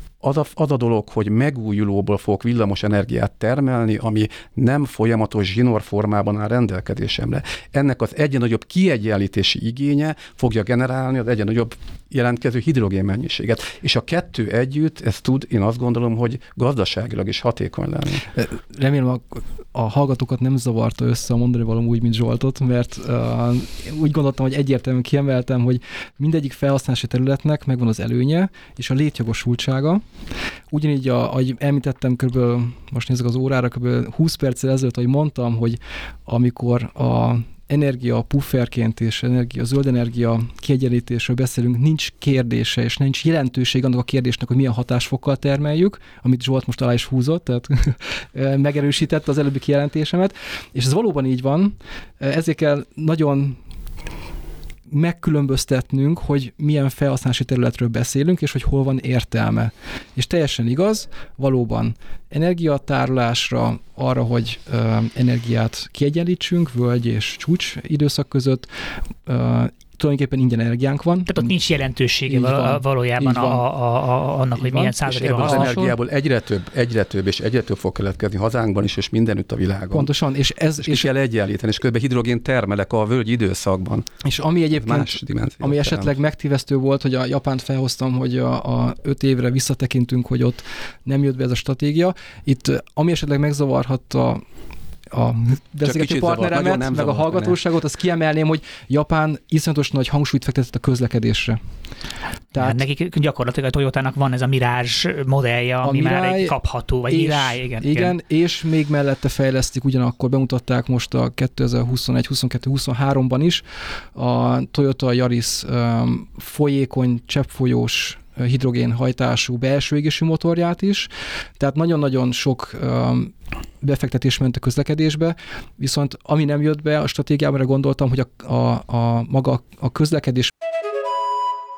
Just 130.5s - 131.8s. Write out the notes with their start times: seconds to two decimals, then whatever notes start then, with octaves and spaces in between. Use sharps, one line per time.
130.61 E5
130.72 E5
130.83 G#4
130.94 C#5
131.05 B5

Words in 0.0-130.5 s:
az a, az a dolog, hogy megújulóból fogok villamos energiát termelni, ami nem folyamatos zsinór formában áll rendelkezésemre. Ennek az egyre nagyobb kiegyenlítési igénye fogja generálni az egyre nagyobb jelentkező hidrogén mennyiséget. És a kettő együtt, ez tud, én azt gondolom, hogy gazdaságilag is hatékony lenni. Remélem a, a hallgatókat nem zavarta össze a mondani valami úgy, mint Zsoltot, mert uh, úgy gondoltam, hogy egyértelműen kiemeltem, hogy mindegyik felhasználási területnek megvan az előnye és a létjogosultsága, Ugyanígy, a, ahogy említettem, kb. most nézzük az órára, kb. 20 perccel ezelőtt, hogy mondtam, hogy amikor a energia pufferként és energia, zöld energia kiegyenlítésről beszélünk, nincs kérdése, és nincs jelentőség annak a kérdésnek, hogy milyen hatásfokkal termeljük, amit Zsolt most alá is húzott, tehát megerősítette az előbbi kijelentésemet, és ez valóban így van, ezért kell nagyon megkülönböztetnünk, hogy milyen felhasználási területről beszélünk, és hogy hol van értelme. És teljesen igaz, valóban energiatárolásra, arra, hogy ö, energiát kiegyenlítsünk, völgy és csúcs időszak között, ö, tulajdonképpen ingyen energiánk van. Tehát ott nincs jelentősége van, valójában a, a, a, annak, így hogy van. milyen százalékban az energiából egyre több, egyre több és egyre több fog keletkezni hazánkban is, és mindenütt a világon. Pontosan, és ez... És, és kell egyenlíteni, és közben hidrogén termelek a völgy időszakban. És ami egyébként, más ami esetleg terem. megtévesztő volt, hogy a Japánt felhoztam, hogy a, a öt évre visszatekintünk, hogy ott nem jött be ez a stratégia. Itt, ami esetleg megzavarhatta a beszélgető partneremet, meg a hallgatóságot, azt kiemelném, hogy Japán iszonyatos nagy hangsúlyt fektetett a közlekedésre. Tehát hát nekik gyakorlatilag a Toyotának van ez a Mirage modellje, ami Mirai, már egy kapható, vagy és, Mirai, igen, igen. Igen, és még mellette fejlesztik, ugyanakkor bemutatták most a 2021, 22, 23-ban is a Toyota Yaris um, folyékony, cseppfolyós hidrogénhajtású belső égésű motorját is, tehát nagyon-nagyon sok befektetés ment a közlekedésbe, viszont ami nem jött be a stratégiában, gondoltam, hogy a, a, a maga a közlekedés